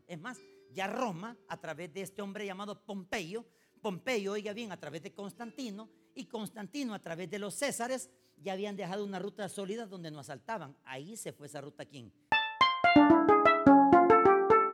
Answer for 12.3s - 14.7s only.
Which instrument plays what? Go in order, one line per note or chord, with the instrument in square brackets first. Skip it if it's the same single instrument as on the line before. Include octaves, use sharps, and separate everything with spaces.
[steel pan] A5
C6
F5
D4
E4
G#4
E5
C#4
F4
A4
G4
A4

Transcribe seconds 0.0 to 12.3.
Es más, ya Roma, a través de este hombre llamado Pompeyo, Pompeyo, oiga bien, a través de Constantino, y Constantino, a través de los Césares, ya habían dejado una ruta sólida donde no asaltaban. Ahí se fue esa ruta, ¿quién?